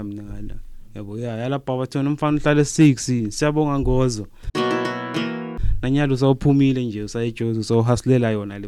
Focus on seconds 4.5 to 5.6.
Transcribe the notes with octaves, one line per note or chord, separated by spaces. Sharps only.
B2 F#3 A#3 F#4
E4
F#4
E3 A#3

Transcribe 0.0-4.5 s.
mina ngala yabo ya yalapha bathona umfana uhlala 6 siyabonga ngozo.